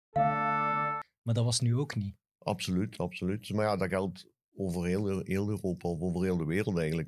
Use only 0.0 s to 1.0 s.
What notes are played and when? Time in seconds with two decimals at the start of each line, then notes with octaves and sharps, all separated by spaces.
0.16 D3 A3 B3 D4 A4 F5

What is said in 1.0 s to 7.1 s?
Maar dat was nu ook niet. Absoluut, absoluut. Maar ja, dat geldt over heel, heel Europa of over heel de wereld eigenlijk.